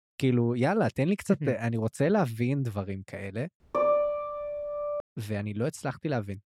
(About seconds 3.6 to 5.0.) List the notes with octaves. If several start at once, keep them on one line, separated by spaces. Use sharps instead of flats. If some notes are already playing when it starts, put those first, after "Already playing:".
D5